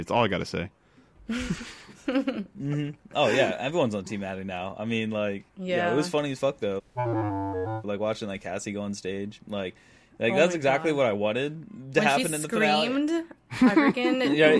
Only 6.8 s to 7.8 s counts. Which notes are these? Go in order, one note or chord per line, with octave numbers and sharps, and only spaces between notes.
B2
A#2
A2
G#2
G2
F#2
A2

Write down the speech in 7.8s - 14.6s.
Like watching like Cassie go on stage, like, like Oh that's exactly God. what I wanted to when happen she in the finale. screamed, I freaking Yeah.